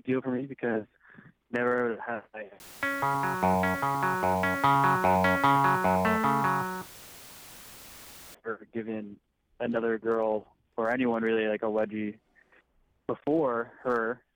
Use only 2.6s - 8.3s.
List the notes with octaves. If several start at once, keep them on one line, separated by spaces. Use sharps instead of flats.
C#4
C#3
F#3
F#2
C#4
C#3
F#3
F#2
C#4
C#3
F#3
F#2
C#4
C#3
F#3
F#2
A3
C#3
F#3